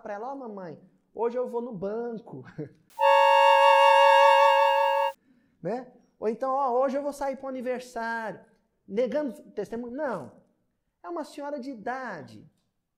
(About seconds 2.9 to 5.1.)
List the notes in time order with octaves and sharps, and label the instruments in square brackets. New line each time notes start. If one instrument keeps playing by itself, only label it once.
[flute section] C#5 A5 A#5